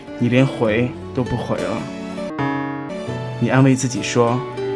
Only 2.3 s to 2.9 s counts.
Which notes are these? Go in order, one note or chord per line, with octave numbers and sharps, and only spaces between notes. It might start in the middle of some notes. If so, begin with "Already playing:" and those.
Already playing: D#3
C#3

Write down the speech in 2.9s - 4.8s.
你安慰自己说